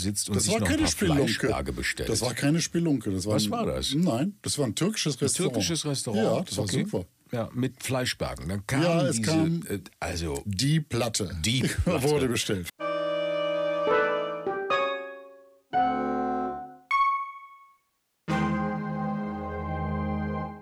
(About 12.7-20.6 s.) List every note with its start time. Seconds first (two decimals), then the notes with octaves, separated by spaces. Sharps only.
12.80 E3 D#4 D5
13.87 A4 B4
14.47 G4
14.70 C#5 D#6
15.73 D2 C4 F#5
16.91 C#6
18.28 E2 D#3 G#3 C5 G5 C6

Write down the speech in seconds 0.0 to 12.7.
sitzt und Das sich war noch ein keine paar Spelunke. Fleischberge bestellt. Das war keine Spelunke. Das war Was ein, war das? Nein, das war ein türkisches ein Restaurant. türkisches Restaurant. Ja, das war Okay. super. Ja, mit Fleischbergen. Dann kam Ja, es diese, kam äh, also Die Platte die Platte, wurde bestellt.